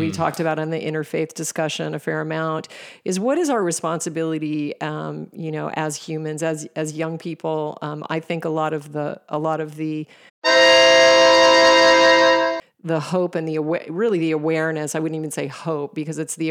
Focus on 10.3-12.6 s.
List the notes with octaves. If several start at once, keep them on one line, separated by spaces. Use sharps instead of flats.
E4 C5 A#5